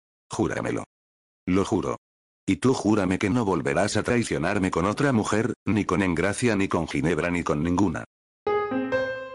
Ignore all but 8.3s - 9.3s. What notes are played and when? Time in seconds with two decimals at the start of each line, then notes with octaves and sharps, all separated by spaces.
8.47 G#4
8.71 C4
8.92 C5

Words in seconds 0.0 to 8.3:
Júramelo. Lo juro. Y tú júrame que no volverás a traicionarme con otra mujer, ni con Engracia ni con Ginebra ni con ninguna.